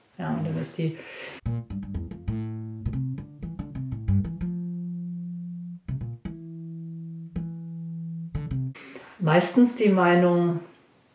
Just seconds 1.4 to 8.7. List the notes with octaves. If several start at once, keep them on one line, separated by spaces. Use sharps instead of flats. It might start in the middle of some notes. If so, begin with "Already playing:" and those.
A#2
G2
G2
E2
F2
A2
A#2
C3
D3
E3
D3
C3
A2
G2
E3
F3
C3
A#2
E3
E3
D3
C3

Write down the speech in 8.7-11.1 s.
meistens die Meinung,